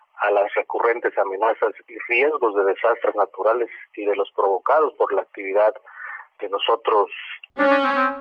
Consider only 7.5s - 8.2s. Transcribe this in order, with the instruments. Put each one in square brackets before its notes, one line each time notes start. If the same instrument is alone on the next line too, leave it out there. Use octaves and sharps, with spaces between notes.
[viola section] C#4 [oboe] D4
[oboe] D4
C4
C4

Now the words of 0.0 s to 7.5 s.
a las recurrentes amenazas y riesgos de desastres naturales y de los provocados por la actividad de nosotros